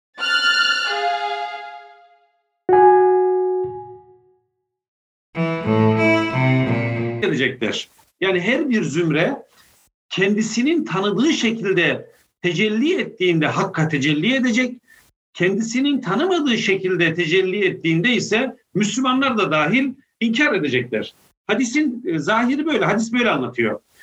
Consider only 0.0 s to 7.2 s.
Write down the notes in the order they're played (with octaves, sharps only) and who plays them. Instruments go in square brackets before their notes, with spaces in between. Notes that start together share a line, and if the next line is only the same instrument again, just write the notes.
[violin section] F6 F#6 A6
G#4 F5
[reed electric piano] F#4 G#5
[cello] E3
A2
E4
C3
A#2